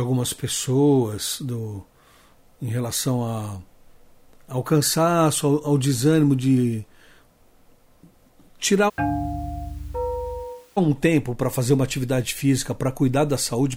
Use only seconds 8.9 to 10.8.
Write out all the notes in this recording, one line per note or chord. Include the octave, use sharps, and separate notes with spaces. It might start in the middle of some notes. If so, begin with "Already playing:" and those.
G#1 D2 D4 F5 G#5
B4 A#5